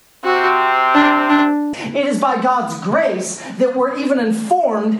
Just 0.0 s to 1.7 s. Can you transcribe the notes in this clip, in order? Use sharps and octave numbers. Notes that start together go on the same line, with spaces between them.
C3 C4 F#4
D4
D4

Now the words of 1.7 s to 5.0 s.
It is by God's grace that we're even informed